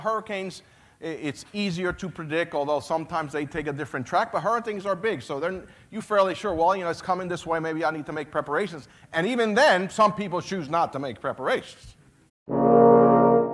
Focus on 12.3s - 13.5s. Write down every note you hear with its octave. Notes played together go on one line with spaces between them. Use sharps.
A#1 C#3 A#3 A#4